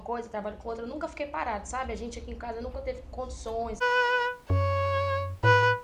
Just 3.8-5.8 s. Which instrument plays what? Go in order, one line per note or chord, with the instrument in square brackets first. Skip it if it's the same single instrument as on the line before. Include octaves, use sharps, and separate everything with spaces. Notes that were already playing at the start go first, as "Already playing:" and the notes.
Already playing: [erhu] B4
[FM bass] F#2 [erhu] C#5
[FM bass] A2 [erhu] B4
[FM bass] G#2
A2